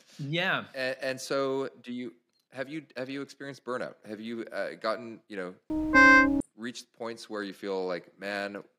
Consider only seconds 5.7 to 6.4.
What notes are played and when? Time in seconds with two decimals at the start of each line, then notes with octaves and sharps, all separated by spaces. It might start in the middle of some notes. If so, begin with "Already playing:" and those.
Already playing: D#4
5.94 C#4 C5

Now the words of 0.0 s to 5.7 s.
Yeah. And, and so, do you have you have you experienced burnout? Have you uh, gotten you know